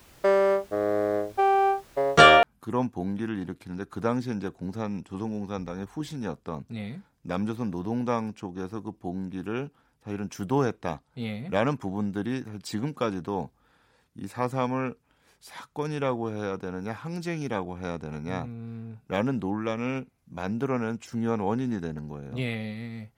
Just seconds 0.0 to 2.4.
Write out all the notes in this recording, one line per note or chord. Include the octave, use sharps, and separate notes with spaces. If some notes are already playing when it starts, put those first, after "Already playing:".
G3
G#2
G4
C#3
D#2 A#3 A#4 D5